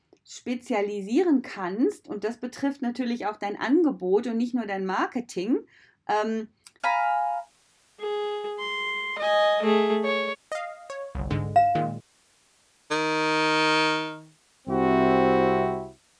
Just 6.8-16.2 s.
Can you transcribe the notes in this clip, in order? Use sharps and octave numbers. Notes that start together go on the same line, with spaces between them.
F5 G#5 A#5 B5
G#4
C6
D#5 G#5
A3 G#4
C#5
D#5 F5
C#5
G1 C2
G#2 D3 G#3
F5 E7
A#2 D#3 G#3
D#3
C2 C3 C4 E4 F#4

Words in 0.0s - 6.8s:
spezialisieren kannst. Und das betrifft natürlich auch dein Angebot und nicht nur dein Marketing. Ähm,